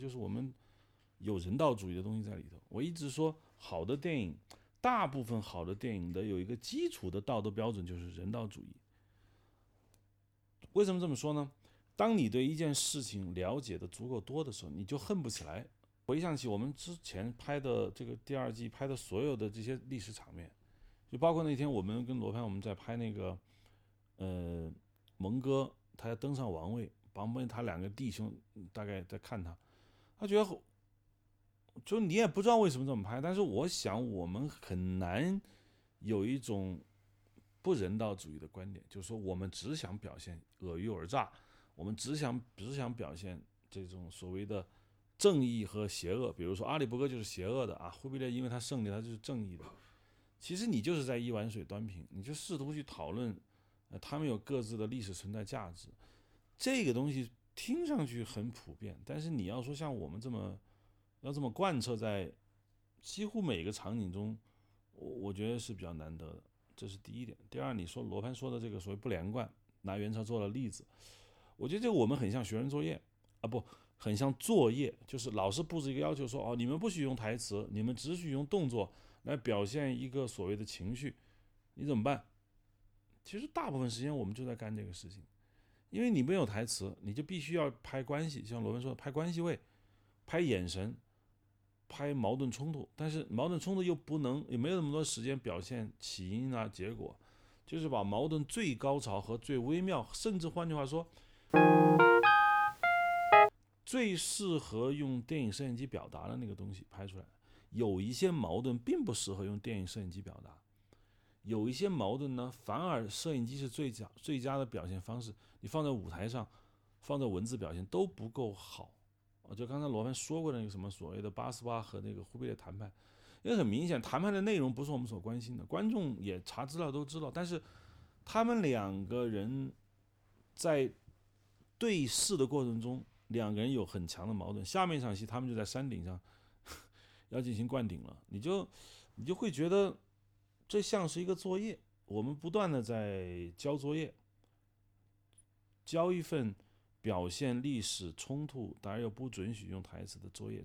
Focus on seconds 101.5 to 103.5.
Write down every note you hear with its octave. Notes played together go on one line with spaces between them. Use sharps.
D#3 F3 G#5
F4 A#4
G#5 D#6 G6
F5
G#4 D#5 E5 G#5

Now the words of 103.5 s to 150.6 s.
最适合用电影摄影机表达的那个东西拍出来。有一些矛盾并不适合用电影摄影机表达。有一些矛盾呢，反而摄影机是最佳最佳的表现方式。你放在舞台上，放在文字表现都不够好。我就刚才罗盘说过的那个什么所谓的八四八和那个忽必烈谈判，因为很明显谈判的内容不是我们所关心的，观众也查资料都知道。但是他们两个人在对视的过程中，两个人有很强的矛盾。下面一场戏，他们就在山顶上要进行灌顶了，你就你就会觉得。这像是一个作业，我们不断的在交作业，交一份表现历史冲突，当然又不准许用台词的作业。